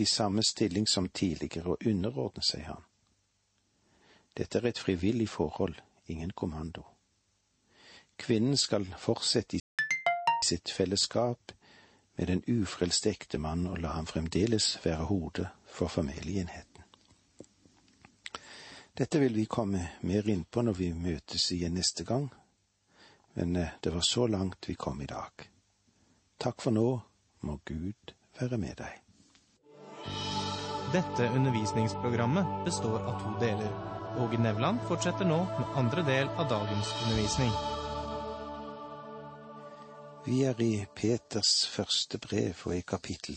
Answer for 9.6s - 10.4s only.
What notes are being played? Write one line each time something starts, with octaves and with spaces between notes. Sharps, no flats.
A6
C7
F5
A#5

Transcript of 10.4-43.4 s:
sitt fellesskap med den ufrelste ektemann og la ham fremdeles være hodet for familieenheten. Dette vil vi komme mer inn på når vi møtes igjen neste gang, men eh, det var så langt vi kom i dag. Takk for nå, må Gud være med deg. Dette undervisningsprogrammet består av to deler. Åge Nevland fortsetter nå med andre del av dagens undervisning. Vi er i Peters første brev og i kapittel